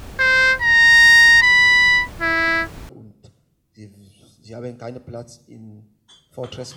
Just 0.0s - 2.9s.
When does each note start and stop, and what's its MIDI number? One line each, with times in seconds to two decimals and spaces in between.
0.19 0.53 72
0.62 1.42 82
1.42 2.03 83
2.22 2.62 64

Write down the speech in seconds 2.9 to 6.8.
und sie, sie haben keinen Platz in Fortress